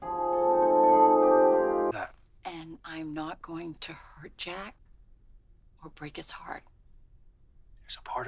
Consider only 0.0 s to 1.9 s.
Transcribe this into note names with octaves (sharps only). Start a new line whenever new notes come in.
F3 G#4
A4
G#3 C4 D#4
A4
A4
F3 G#4
G4
G#3 C4 D#4
F4